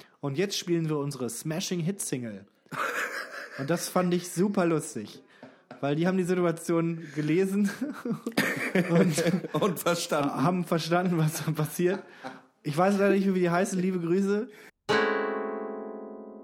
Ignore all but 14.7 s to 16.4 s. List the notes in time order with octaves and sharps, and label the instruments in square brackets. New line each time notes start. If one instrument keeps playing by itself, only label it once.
[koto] G#3 A3 C4 C#4 E4 F#4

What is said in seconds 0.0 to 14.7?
Und jetzt spielen wir unsere Smashing Hit Single. Und das fand ich super lustig. Weil die haben die Situation gelesen und Und verstanden. haben verstanden, was da passiert. Ich weiß leider nicht, wie die heißen, liebe Grüße,